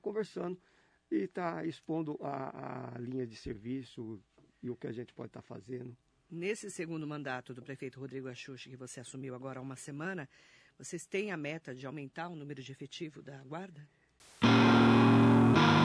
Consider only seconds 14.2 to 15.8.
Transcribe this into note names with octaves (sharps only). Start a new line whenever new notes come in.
A#2 A#3 C#4 G4
G#2 D#3 A#3 E4 A#4